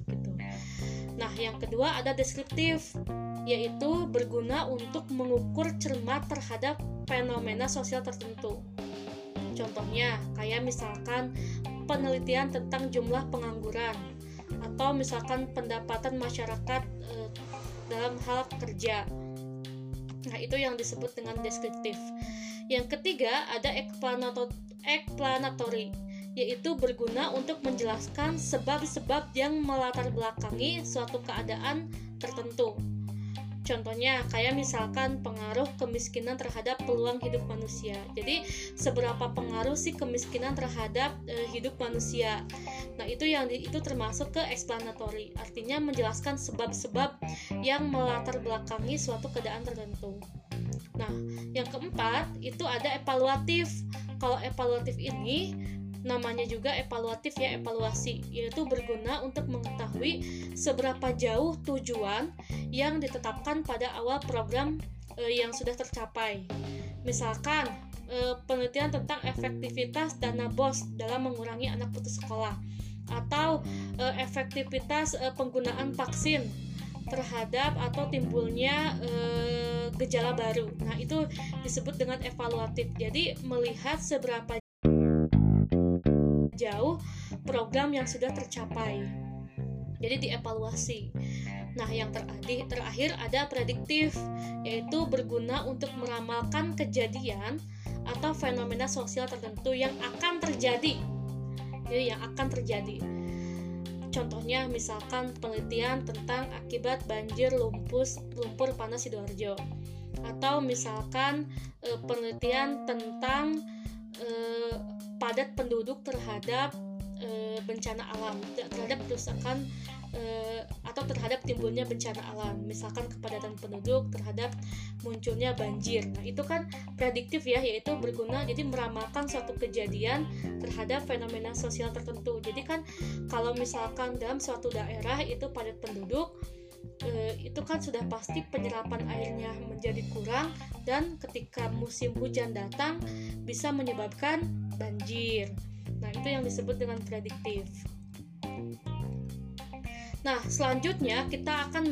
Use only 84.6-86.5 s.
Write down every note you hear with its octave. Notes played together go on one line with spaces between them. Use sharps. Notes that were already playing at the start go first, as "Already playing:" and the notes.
D#2
G#1
F2
D2